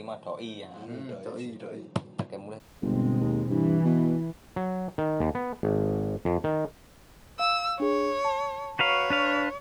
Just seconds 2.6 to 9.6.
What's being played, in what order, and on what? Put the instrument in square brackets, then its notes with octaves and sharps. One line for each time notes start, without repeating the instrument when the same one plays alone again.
[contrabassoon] G1 [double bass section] B2 G#3 C4
[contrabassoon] D#2
[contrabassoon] G2 [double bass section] E3
[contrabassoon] B2
[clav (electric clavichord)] F#3
D#3
D#2
B3
G#1
F2
D#3
[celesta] F5 [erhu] E6
[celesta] D4 G#4 [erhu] C#5
[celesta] A5
[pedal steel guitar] F#4 B4 F5 [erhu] C#5 [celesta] A#5 C#6
[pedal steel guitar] D4 B4 F5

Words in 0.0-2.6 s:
mah doi ya. Hmm. doi doi. Terke mulih